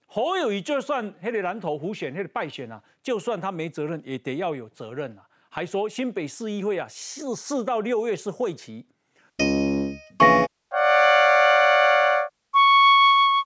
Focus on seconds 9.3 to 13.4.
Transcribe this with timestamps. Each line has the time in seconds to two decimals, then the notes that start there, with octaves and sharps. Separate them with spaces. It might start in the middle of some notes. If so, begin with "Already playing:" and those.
9.40 C#2 D#5
10.20 A#1 C#3 E3 C#6 A#6
10.74 C#5 D5 F5 F#5
12.54 C#6